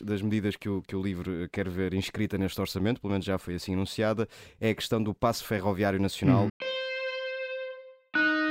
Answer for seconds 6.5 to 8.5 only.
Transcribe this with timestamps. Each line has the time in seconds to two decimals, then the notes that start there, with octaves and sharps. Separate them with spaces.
6.62 C5
8.15 D#4 F#6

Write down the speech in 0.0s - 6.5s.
das medidas que o, que o livro quer ver inscrita neste orçamento, pelo menos já foi assim anunciada, é a questão do passo ferroviário nacional uhum.